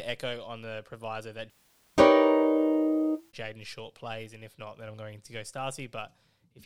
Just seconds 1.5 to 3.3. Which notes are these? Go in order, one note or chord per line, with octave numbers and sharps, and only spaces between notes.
D#4 G4 A#4 B4 C#5 D5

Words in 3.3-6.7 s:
Jayden Short plays, and if not, then I'm going to go Stasi. But if